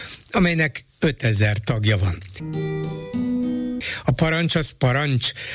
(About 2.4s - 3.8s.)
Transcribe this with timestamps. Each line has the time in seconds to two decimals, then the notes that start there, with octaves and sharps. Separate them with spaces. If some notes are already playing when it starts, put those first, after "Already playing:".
Already playing: D#3
2.53 G4
2.84 B4
3.13 B3
3.43 D#4